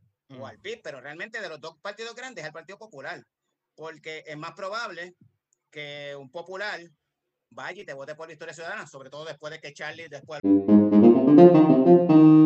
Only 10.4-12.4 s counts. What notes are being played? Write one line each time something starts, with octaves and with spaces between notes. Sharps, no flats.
G2
G#2
G#2
A#2
C3
D3
F3
D#3
C3
F3
D#3